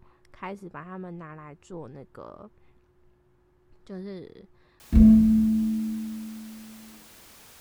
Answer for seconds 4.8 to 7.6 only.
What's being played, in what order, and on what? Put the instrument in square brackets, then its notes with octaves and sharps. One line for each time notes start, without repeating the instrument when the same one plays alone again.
[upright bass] A3 D#4